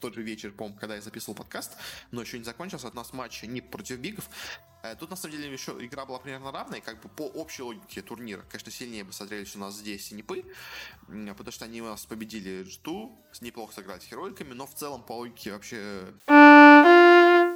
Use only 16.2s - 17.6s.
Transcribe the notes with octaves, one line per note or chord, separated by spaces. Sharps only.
D4
F4